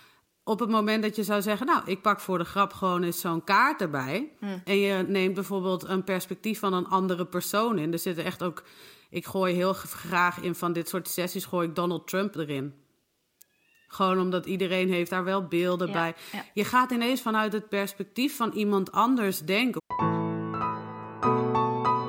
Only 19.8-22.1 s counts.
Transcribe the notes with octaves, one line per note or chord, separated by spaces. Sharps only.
B5
A2 E3 A3 A5 C#6
E6
B5 D#6
B2 A3 B5 D#6
A5 C#6
B5 D#6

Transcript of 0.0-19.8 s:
Op het moment dat je zou zeggen, nou, ik pak voor de grap gewoon eens zo'n kaart erbij. En je neemt bijvoorbeeld een perspectief van een andere persoon in. Er zitten echt ook, ik gooi heel graag in van dit soort sessies, gooi ik Donald Trump erin. Gewoon omdat iedereen heeft daar wel beelden Ja, bij. ja. Je gaat ineens vanuit het perspectief van iemand anders denken.